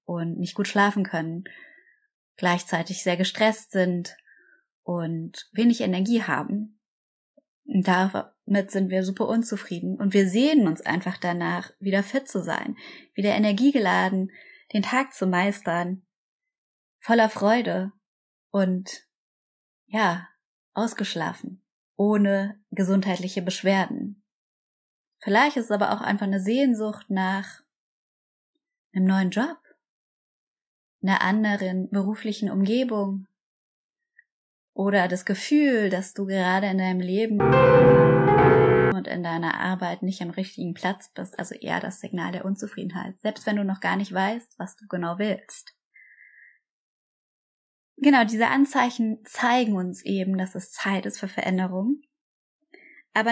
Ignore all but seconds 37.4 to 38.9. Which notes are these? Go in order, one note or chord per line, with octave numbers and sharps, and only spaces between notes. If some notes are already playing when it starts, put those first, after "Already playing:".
Already playing: D2 C3 E3 G4 A#4
C5
B4
D2 C3 E3
G#4
C2 B2 A4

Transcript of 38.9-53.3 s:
und in deiner Arbeit nicht am richtigen Platz bist, also eher das Signal der Unzufriedenheit, selbst wenn du noch gar nicht weißt, was du genau willst. Genau, diese Anzeichen zeigen uns eben, dass es Zeit ist für Veränderung. Aber